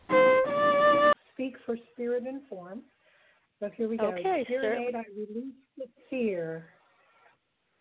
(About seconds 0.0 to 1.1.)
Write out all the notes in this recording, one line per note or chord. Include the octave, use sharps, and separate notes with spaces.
C5
D5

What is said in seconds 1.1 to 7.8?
speak for spirit and form. So here we go. Okay, Dear sir. innate, I release the fear.